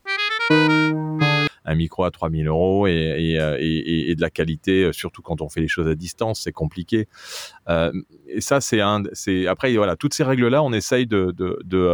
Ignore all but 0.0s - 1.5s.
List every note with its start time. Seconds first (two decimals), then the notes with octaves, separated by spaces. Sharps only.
0.07 G4
0.18 G#4
0.29 A4
0.39 A#4
0.50 D#3 D#4 B4
0.68 A#4
1.20 D3 D4 G#4